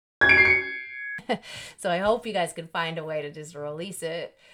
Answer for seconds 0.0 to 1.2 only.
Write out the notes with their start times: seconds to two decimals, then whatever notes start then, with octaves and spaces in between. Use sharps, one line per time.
0.21 G#6
0.29 D7
0.37 C7
0.45 C#7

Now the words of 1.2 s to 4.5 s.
so I hope you guys can find a way to just release it